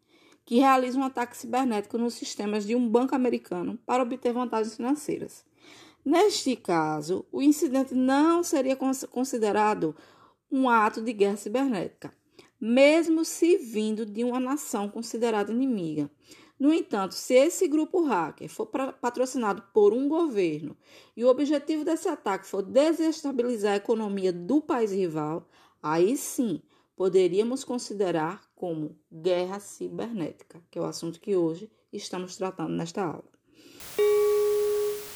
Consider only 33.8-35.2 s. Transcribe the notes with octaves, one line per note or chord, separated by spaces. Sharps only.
G#4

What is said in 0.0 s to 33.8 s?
Que realiza um ataque cibernético nos sistemas de um banco americano para obter vantagens financeiras. Neste caso, o incidente não seria considerado um ato de guerra cibernética, mesmo se vindo de uma nação considerada inimiga. No entanto, se esse grupo hacker for patrocinado por um governo e o objetivo desse ataque for desestabilizar a economia do país rival, aí sim poderíamos considerar como guerra cibernética, que é o assunto que hoje estamos tratando nesta aula.